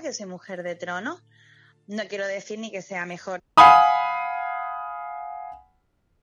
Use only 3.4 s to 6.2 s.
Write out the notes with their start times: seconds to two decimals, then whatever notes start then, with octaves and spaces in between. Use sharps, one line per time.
3.57 F5 F#5 G#5 B5 D#6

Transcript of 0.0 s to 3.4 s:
que soy mujer de trono. No quiero decir ni que sea mejor